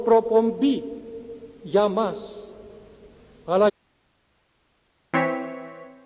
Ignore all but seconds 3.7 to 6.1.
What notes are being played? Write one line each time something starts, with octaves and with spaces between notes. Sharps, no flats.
E3 C4 C#5 B6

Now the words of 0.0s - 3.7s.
προπομπή για μας. Αλλά